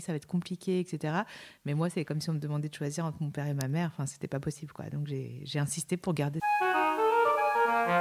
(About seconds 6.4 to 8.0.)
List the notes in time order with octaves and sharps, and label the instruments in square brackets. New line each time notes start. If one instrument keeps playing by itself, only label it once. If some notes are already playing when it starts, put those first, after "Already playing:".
[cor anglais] G#5
F#4
D#4
A4
A#4
D5
G#5
A#4
A#3
F3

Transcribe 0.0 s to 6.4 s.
ça va être compliqué, etc. Mais moi, c'est comme si on me demandait de choisir entre mon père et ma mère. Enfin, c'était pas possible, quoi. Donc, j'ai insisté pour garder